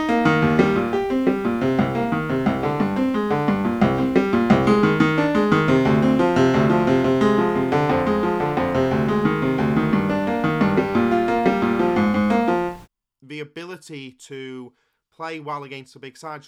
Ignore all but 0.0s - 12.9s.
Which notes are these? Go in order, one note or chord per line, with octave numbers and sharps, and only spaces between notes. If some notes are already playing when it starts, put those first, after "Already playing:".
Already playing: D#4
A#3
D#3
D#2
G3
A#2
G4
C4
G3
A#2
C3
C2
A#3
D#3
C3
C2
D3
G2
C4
G#3
D3
G2
A#2
C2
C4
G3
A#2
C2
G#3
D#3
D#3
D4
G#3
D#3
C3
D2
C4
F3
C3
D2
F3
C3
C3
G#3
F3
C3
D3
F2
G#3
F3
D3
F2
C3
D2
G#3
D#3
C3
D2
D#3
G2
D4
A#3
D#3
G2
G3
A#2
F4
A#3
G3
A#2
F3
G#2
G#2
A#3
F3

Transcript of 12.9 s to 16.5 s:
the ability to play well against the big sides.